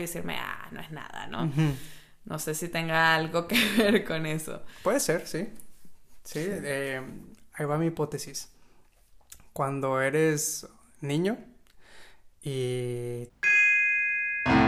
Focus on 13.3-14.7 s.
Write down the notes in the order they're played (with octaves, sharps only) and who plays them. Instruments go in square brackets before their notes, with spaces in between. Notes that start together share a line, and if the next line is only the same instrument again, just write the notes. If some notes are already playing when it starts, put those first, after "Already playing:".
[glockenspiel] G#6 C7 D#7
[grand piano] C2 A2